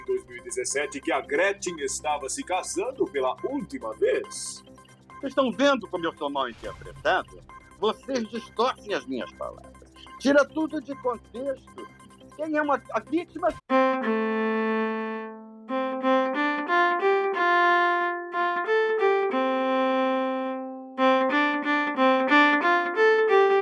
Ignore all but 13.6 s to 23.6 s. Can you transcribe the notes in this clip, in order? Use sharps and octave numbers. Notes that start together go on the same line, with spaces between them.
C4
A3
C4
C4
D4
F4
G4
F4
F4
A4
G4
C4
C4
D4
D4
C4
D4
F4
A4
G4